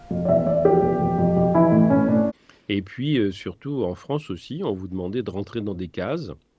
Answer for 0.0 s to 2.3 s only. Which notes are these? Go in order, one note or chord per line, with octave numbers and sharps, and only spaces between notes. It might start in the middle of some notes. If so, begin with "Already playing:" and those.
Already playing: F5
F2
D5
E2 E5
E2 D5
F3 G4
E2
F2
F2
F2
E3 E4
A2
A2 C#4
A2 D4